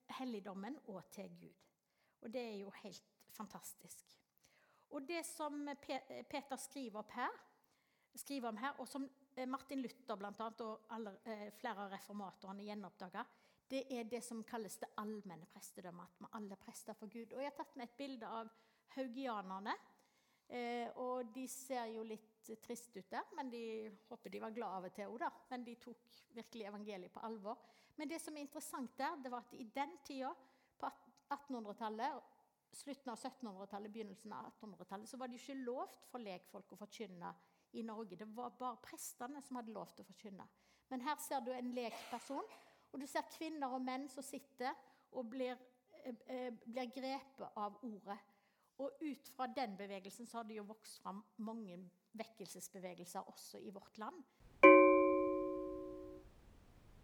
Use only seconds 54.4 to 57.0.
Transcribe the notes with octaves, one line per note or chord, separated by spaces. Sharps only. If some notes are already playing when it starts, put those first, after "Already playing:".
D#4 F#4 C#5 C6 C#7 D7